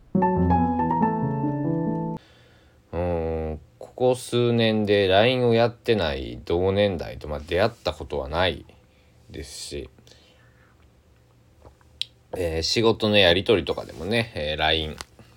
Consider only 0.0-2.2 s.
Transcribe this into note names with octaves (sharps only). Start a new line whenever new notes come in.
F#3
A5
F2
G#5
B3
E3 A5
A#5
A3 A5
C#3
D4
E3
A3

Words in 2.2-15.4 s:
うんここ数年で LINE をやってない同年代とまあ出会ったことはない ですし、えー仕事のやり取りとかでもね、えー LINE